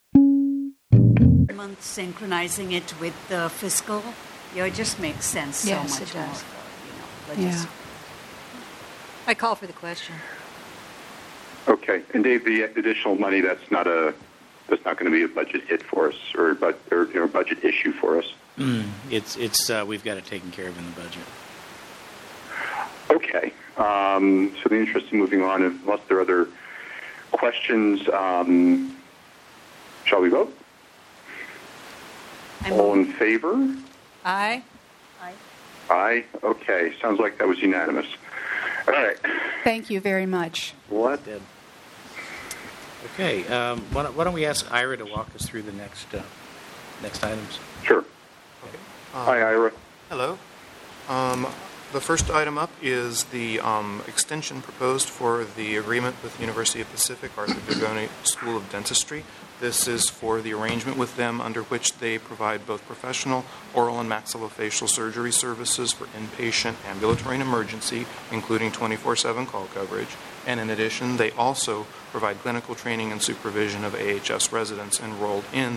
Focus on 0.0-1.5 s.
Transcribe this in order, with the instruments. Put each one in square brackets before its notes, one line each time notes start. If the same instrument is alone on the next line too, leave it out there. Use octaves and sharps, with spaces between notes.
[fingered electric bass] C#4
A1 G2 A#2
A1 F2 C3 A#3